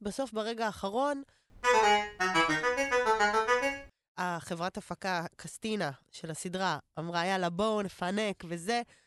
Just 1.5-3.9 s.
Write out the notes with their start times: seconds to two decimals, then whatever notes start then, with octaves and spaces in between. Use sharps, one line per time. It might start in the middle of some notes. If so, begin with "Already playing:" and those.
1.64 B3 B4
1.73 A3 A4
1.83 G#3 G#4
2.20 F#3 F#4
2.35 E3 E4
2.49 D#3 D#4
2.63 B3
2.77 C#4
2.91 B3
3.06 A3
3.19 G#3
3.33 A3
3.48 B3
3.62 C#4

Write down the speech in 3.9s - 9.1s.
החברת הפקה, קסטינה, של הסדרה, אמרה, יאללה, בואו נפנק וזה,